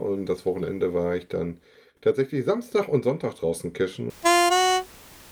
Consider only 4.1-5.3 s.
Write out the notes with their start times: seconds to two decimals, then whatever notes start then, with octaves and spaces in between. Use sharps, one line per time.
4.25 F4
4.50 F#4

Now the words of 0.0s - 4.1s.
Und das Wochenende war ich dann tatsächlich Samstag und Sonntag draußen cashen.